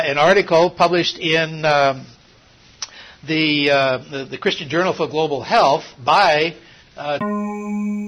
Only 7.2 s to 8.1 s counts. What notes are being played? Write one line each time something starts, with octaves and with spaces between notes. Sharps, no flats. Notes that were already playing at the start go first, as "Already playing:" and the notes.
G#3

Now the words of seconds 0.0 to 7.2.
an article published in um, the, uh, the, the Christian Journal for Global Health by uh,